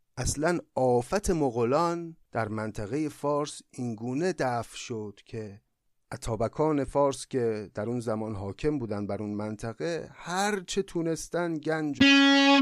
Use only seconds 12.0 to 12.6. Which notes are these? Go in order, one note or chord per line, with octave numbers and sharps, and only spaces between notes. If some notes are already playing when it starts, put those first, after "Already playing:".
C#4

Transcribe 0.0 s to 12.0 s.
اصلا آفت مغولان در منطقه فارس اینگونه دفع شد که اتابکان فارس که در اون زمان حاکم بودن بر اون منطقه هر چه تونستن گنج